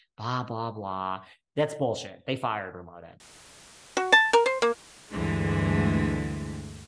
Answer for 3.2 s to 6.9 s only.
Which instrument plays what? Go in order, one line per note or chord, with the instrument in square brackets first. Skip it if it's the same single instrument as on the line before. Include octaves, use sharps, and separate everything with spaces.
[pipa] F#4
A5
A#4
C5
A#3
[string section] D2 G2 D3 E3 G#3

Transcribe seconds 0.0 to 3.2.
blah, blah, blah. That's bullshit. They fired Ramona.